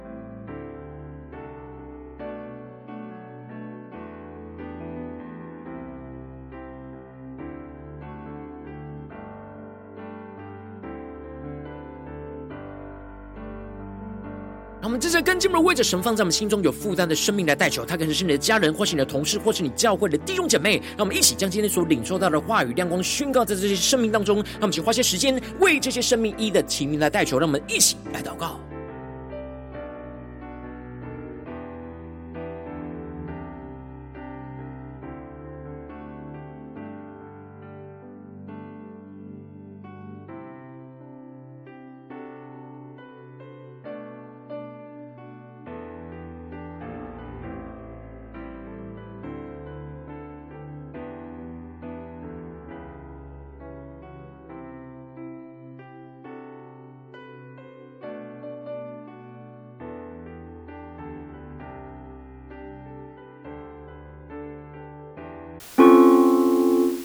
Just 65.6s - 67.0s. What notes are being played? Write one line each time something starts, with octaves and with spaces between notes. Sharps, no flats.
C4 C#4 F4 A4 C#6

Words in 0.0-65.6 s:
这跟进我们为着神放在我们心中有负担的生命来代求，他可能是你的家人，或是你的同事，或是你教会的弟兄姐妹。让我们一起将今天所领受到的话语亮光宣告在这些生命当中。让我们一起花些时间为这些生命一的提名来代求。让我们一起来祷告。